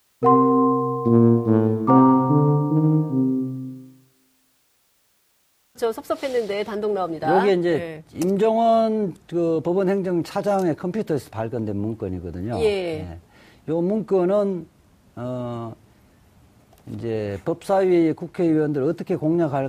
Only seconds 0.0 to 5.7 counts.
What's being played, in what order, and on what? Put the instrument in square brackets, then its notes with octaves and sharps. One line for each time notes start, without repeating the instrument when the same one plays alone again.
[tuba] C3 [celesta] A#4 F#5 C6
[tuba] A#2
A2
[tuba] C3 [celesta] C5 F#5 A#5 D6
[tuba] D3
D#3
C3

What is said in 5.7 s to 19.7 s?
저 섭섭했는데 단독 나옵니다. 여기 이제 네. 임종원 그 법원 행정 차장의 컴퓨터에서 발견된 문건이거든요. 예. 네. 이 문건은 어 이제 법사위 국회의원들 어떻게 공략할